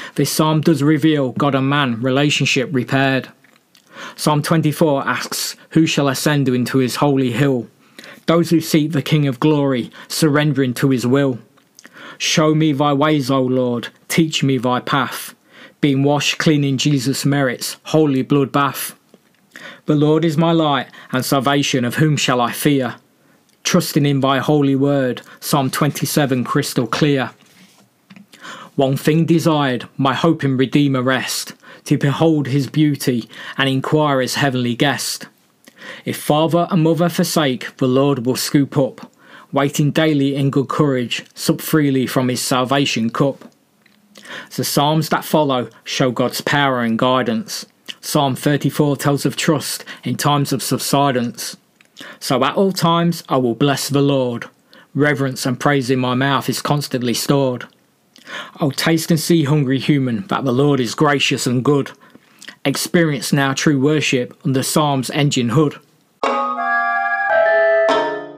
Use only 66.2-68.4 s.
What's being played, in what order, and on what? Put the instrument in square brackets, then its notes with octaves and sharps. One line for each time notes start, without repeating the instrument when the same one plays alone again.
[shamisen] B3 C#5 [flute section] G#5 C#6 D#6
[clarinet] F5 [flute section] G5 D6 G#6
[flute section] D#5 F#5 E6 [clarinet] E5 [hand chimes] G#5 G6
[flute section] G#4 [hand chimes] A6
[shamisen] D3 F3 D#4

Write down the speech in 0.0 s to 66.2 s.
This psalm does reveal God and man relationship repaired. Psalm 24 asks, Who shall ascend into his holy hill? Those who seek the King of glory, surrendering to his will. Show me thy ways, O Lord, teach me thy path. Being washed clean in Jesus' merits, holy blood bath. The Lord is my light and salvation, of whom shall I fear? Trusting in thy holy word, Psalm 27 crystal clear. One thing desired, my hope in Redeemer rest, to behold his beauty and inquire his heavenly guest. If father and mother forsake, the Lord will scoop up, waiting daily in good courage, sup freely from his salvation cup. The Psalms that follow show God's power and guidance. Psalm 34 tells of trust in times of subsidence. So at all times I will bless the Lord. Reverence and praise in my mouth is constantly stored. Oh, taste and see, hungry human, that the Lord is gracious and good. Experience now true worship under Psalm's engine hood.